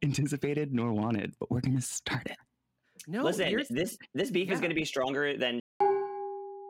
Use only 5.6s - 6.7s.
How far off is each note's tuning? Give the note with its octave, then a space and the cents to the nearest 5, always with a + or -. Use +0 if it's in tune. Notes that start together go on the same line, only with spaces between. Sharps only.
G4 +0 G#5 -30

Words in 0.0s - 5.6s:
anticipated nor wanted, but we're going to start it. No, Listen, you're- this this beef is going to be stronger than